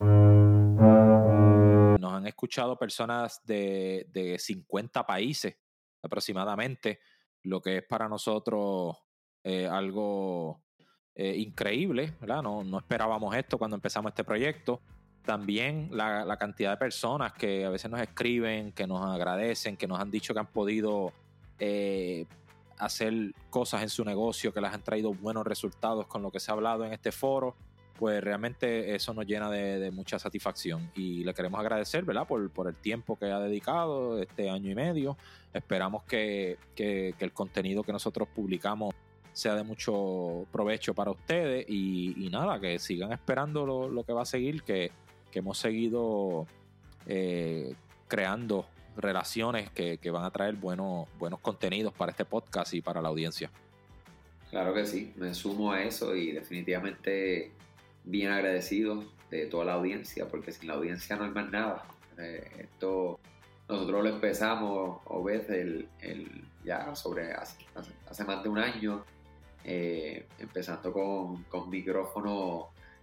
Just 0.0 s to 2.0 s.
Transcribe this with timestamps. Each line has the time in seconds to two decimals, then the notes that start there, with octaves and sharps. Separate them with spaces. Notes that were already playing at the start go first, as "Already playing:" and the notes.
Already playing: G#2
0.80 A2
1.24 G#2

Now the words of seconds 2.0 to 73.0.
nos han escuchado personas de, de 50 países aproximadamente, lo que es para nosotros eh, algo eh, increíble, ¿verdad? No, no esperábamos esto cuando empezamos este proyecto. También la, cantidad de personas que a veces nos escriben, que nos agradecen, que nos han dicho que han podido eh, hacer cosas en su negocio que les han traído buenos resultados con lo que se ha hablado en este foro, pues realmente eso nos llena de, mucha satisfacción y le queremos agradecer, ¿verdad? Por, el tiempo que ha dedicado este año y medio. Esperamos que, el contenido que nosotros publicamos sea de mucho provecho para ustedes y, nada, que sigan esperando lo, que va a seguir, que, hemos seguido eh, creando relaciones que, van a traer buenos contenidos para este podcast y para la audiencia. Claro que sí, me sumo a eso y definitivamente bien agradecido de toda la audiencia, porque sin la audiencia no hay más nada. Eh, esto nosotros lo empezamos, o ves, el, ya sobre hace, más de un año, eh, empezando con, con micrófono